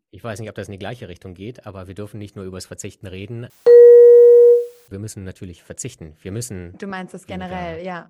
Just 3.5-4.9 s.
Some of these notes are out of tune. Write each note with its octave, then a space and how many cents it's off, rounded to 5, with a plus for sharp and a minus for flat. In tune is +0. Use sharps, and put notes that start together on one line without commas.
A#4 +45